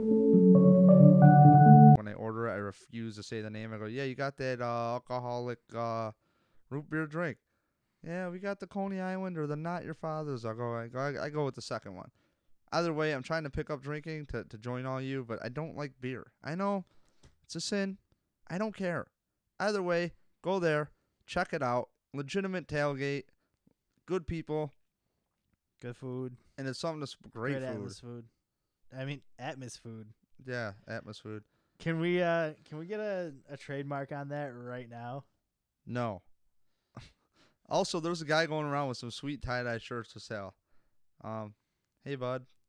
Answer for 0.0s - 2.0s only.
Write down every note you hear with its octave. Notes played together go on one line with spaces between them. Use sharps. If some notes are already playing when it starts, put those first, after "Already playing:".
Already playing: A3 A4
C#4
F#3
D3 C#5
F#3
D5
D3
D3 F#5
D3
F#5
A3